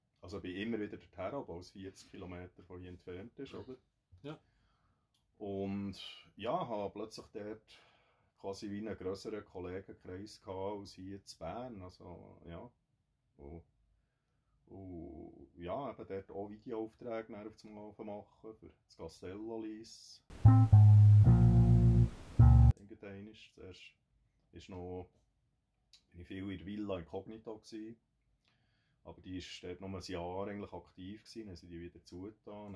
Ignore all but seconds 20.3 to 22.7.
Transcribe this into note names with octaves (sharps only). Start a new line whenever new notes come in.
A2 C4
G#2
B1 A#2 D3 F3
C#2 A#2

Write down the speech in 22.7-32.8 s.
Irgendwann zuerst ist noch, bin ich viel in der Villa Incognito. Aber die war dort noch ein Jahr eigentlich aktiv, gewesen, dann sie die wieder zugetan.